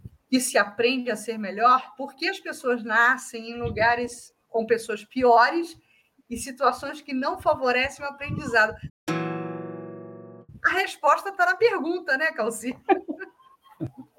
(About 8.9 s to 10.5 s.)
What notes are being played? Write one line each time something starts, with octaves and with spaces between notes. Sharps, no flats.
A#2 E3 F#3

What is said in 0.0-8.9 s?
que se aprende a ser melhor, por que as pessoas nascem em lugares com pessoas piores e situações que não favorecem o aprendizado?